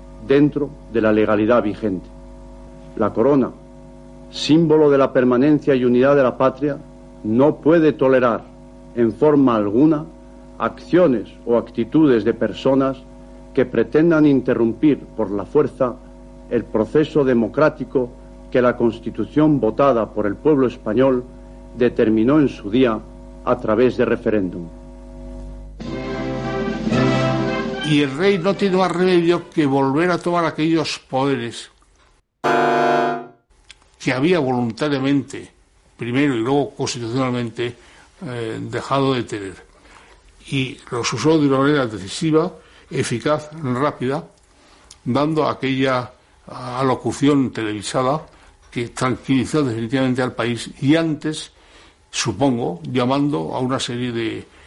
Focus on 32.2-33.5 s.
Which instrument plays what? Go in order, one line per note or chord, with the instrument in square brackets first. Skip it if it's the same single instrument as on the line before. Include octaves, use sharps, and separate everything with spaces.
[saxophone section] B2 D3 D#3 F4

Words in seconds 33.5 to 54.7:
que había voluntariamente, primero y luego constitucionalmente, eh, dejado de tener. Y los usó de una manera decisiva, eficaz, rápida, dando aquella alocución televisada que tranquilizó definitivamente al país y antes, supongo, llamando a una serie de